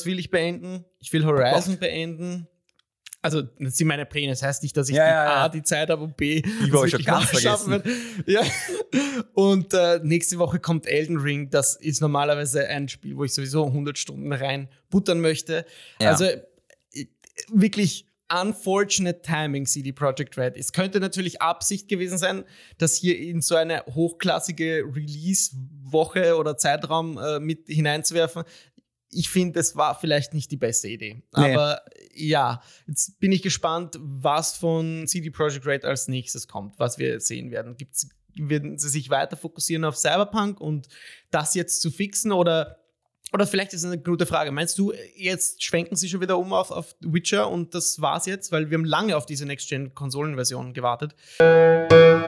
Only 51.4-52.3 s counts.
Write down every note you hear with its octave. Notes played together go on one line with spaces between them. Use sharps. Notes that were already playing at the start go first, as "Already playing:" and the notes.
Already playing: E3
E3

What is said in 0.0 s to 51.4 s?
will ich beenden. Ich will Horizon oh. beenden. Also, das sind meine Pläne. Das heißt nicht, dass ich ja, ja, ja. A, die Zeit habe und B, die war schon ganz vergessen. Wird. Ja. Und äh, nächste Woche kommt Elden Ring. Das ist normalerweise ein Spiel, wo ich sowieso 100 Stunden rein buttern möchte. Also, äh, wirklich unfortunate timing CD Projekt Red. Es könnte natürlich Absicht gewesen sein, dass hier in so eine hochklassige Release-Woche oder Zeitraum äh, mit hineinzuwerfen ich finde, es war vielleicht nicht die beste Idee. Nee. Aber ja, jetzt bin ich gespannt, was von CD Projekt Red als nächstes kommt, was wir sehen werden. Gibt's, werden sie sich weiter fokussieren auf Cyberpunk und das jetzt zu fixen oder oder vielleicht ist es eine gute Frage. Meinst du, jetzt schwenken sie schon wieder um auf, auf Witcher und das war's jetzt? Weil wir haben lange auf diese Next-Gen-Konsolen-Version gewartet.